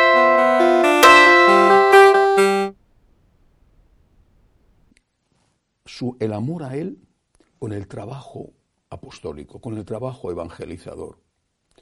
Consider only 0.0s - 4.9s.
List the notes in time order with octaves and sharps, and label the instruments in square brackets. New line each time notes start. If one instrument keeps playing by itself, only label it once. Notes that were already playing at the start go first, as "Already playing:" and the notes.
Already playing: [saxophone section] F4 [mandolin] C5 E5
[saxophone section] B3
B3
F4
D4
[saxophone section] F4 [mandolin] C5 E5
[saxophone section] F4
G3
G4
G4
G4
G3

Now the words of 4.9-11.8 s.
su, el amor a Él con el trabajo apostólico, con el trabajo evangelizador.